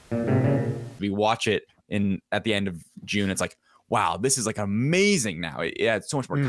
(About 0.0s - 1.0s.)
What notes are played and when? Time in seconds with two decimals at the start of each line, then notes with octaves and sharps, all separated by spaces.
0.12 A#2
0.27 G#2 C3
0.44 A#2 C#3